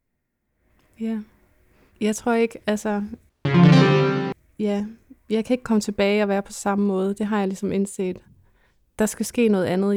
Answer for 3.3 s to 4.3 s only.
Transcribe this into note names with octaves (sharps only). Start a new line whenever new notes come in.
C#3
F3
D3
C4
G3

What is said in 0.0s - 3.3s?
Ja. Jeg tror ikke, altså,